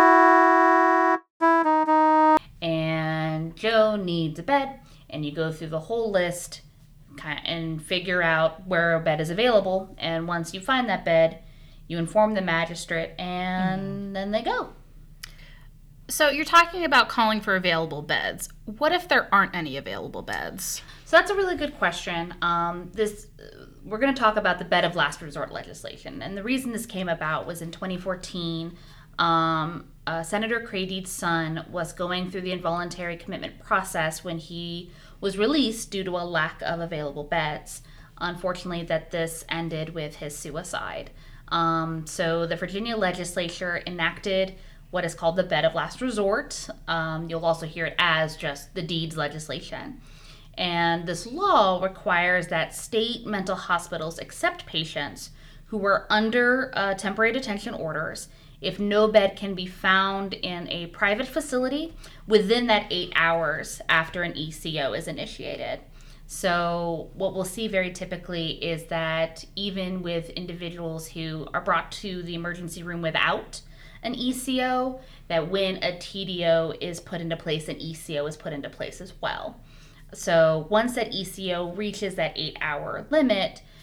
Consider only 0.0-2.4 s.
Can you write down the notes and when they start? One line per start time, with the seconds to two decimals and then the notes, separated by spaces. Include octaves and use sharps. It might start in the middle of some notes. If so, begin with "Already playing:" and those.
Already playing: E4 F#4
1.41 E4
1.65 D#4
1.87 D#4